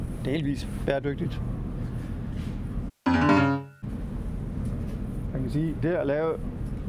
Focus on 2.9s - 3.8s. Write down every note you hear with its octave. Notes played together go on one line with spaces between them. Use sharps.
F2
E2
D3
G2
C#3